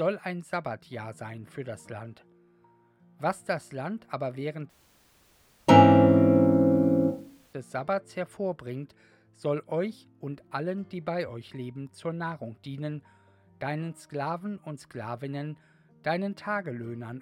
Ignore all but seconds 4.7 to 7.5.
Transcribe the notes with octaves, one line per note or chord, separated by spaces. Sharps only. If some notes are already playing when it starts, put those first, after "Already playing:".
G#2 E3 A#3 C4 C#4 A#5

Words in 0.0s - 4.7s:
soll ein Sabbatjahr sein für das Land. Was das Land aber während